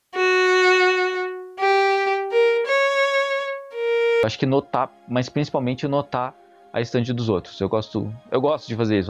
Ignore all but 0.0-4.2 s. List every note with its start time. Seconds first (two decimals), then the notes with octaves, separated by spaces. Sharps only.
0.15 F#4
1.60 G4
2.31 A#4
2.67 C#5
3.75 A#4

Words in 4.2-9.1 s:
Eu acho que notar, mas principalmente notar a estante dos outros. Eu gosto, eu gosto de fazer isso.